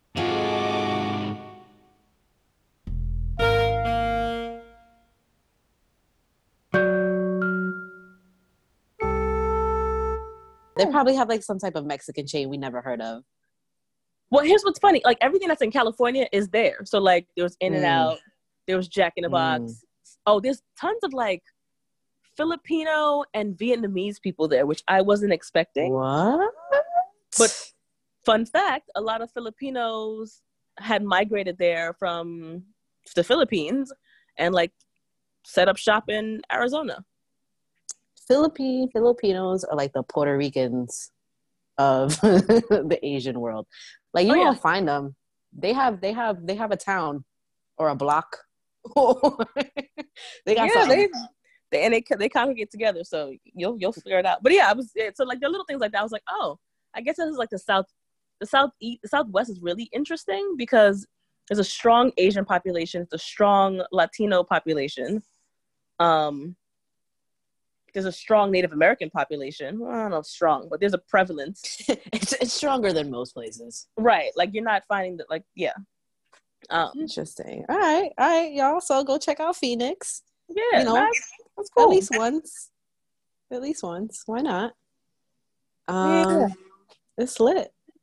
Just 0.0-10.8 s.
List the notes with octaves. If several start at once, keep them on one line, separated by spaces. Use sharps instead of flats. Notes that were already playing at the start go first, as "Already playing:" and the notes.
G#2 C3 F4 F#4 G#4 A4 D#5 D6
E1
G#1 A#4 F5
A#3
F#3 D5 G6
F6
C2 G4 A4 C#7